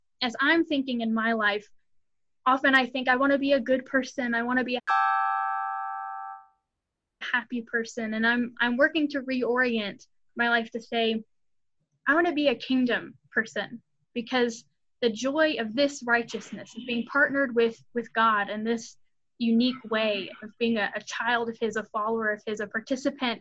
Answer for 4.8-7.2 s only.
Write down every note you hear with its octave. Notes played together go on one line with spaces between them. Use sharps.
G5 A5 D6 E6 G6 G#6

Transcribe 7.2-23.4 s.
happy person and i'm i'm working to reorient my life to say i want to be a kingdom person because the joy of this righteousness of being partnered with with god in this unique way of being a, a child of his a follower of his a participant